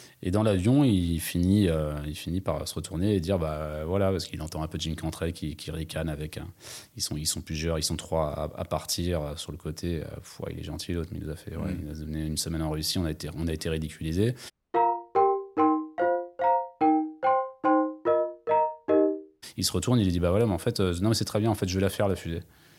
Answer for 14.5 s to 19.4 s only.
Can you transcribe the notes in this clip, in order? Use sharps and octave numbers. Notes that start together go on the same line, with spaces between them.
F4 A#4 F5 A#5
G4 A#4 G5 C6
D#4 A#4 G5 C6
F4 C5 F5
C5 F5 A#5
D#4 A#4 G5
C5 G5 C6
D#4 C5 G5 C6
F4 A#4 D#5
A#4 D#5 A#5
D#4 G4 A#4 D#5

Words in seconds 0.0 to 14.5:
Et dans l'avion il finit euh, il finit par se retourner et dire bah voilà parce qu'il entend un peu Jim Cantrell qui, qui ricane avec ils sont ils sont plusieurs ils sont trois à, à partir sur le côté. pff, ouais, il est gentil l'autre mais il nous a fait ouais, il nous a donné une semaine en Russie on a été on a été ridiculisé.